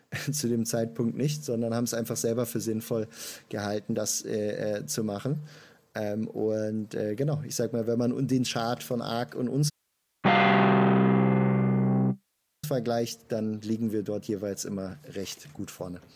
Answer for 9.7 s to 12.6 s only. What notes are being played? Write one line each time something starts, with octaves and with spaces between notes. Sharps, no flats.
C3 G3 F#4 G4 B4 F5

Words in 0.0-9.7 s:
zu dem Zeitpunkt nicht, sondern haben es einfach selber für sinnvoll gehalten, das äh, äh, zu machen. Ähm, und äh, genau, ich sag mal, wenn man den Chart von ARC und uns